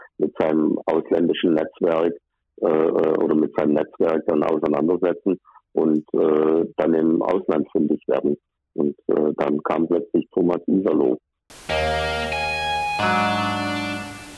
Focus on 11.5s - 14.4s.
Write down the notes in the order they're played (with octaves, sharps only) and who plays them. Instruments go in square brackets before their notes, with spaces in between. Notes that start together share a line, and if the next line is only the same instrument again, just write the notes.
[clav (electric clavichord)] D#2 [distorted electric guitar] A#3
[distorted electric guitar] G#5
[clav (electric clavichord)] G#2 F#3 [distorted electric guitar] D4